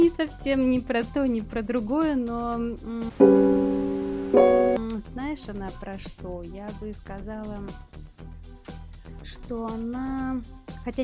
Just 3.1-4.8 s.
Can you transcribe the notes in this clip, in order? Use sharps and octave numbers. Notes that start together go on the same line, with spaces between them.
G3 C#4 G4 B4
B3 F#4 C#5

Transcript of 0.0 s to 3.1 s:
не совсем не про то, не про другое, но